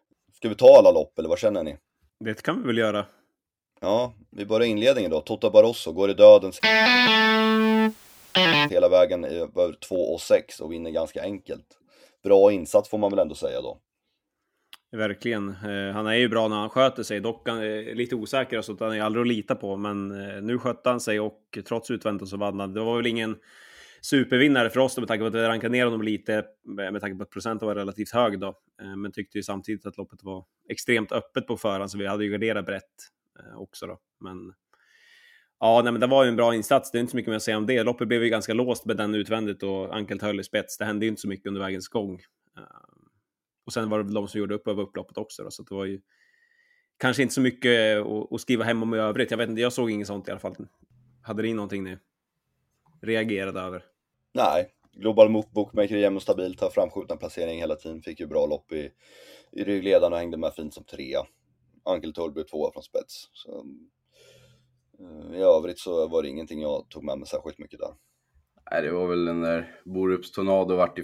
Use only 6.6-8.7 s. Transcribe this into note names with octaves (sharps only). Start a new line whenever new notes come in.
A3
B3
A3
F#3
E3
D3